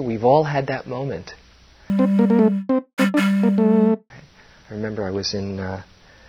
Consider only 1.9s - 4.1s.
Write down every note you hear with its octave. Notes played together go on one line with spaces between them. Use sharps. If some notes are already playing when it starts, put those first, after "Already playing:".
Already playing: G3
C4
A#3
A#3
A3
C4
G3 C4
D4
G3
A#3
A3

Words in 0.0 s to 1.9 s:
We've all had that moment.